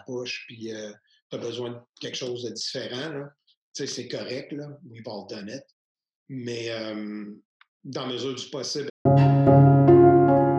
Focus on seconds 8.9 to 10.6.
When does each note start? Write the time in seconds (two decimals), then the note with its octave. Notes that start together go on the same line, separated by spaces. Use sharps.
9.05 C#3
9.47 C#3
9.88 F4
10.28 C#4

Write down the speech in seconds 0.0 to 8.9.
poche, puis euh, tu as besoin de quelque chose de différent. C'est correct, là, we all done it. Mais euh, dans mesure du possible,